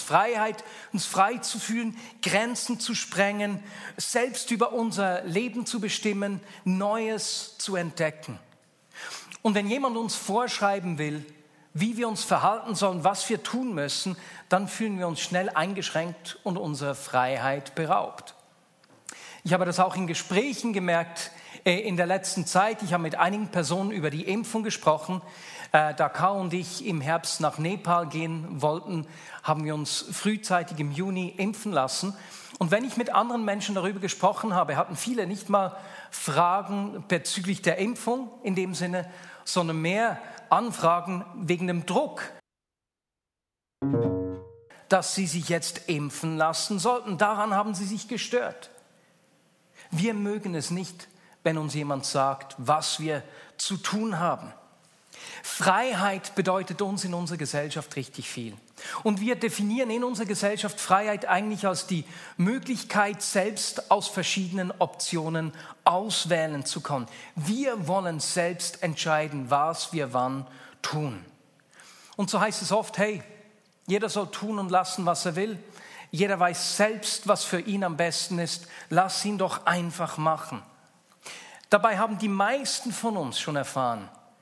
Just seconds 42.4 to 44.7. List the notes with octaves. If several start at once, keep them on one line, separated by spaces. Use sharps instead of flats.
C#3
A#2
F#2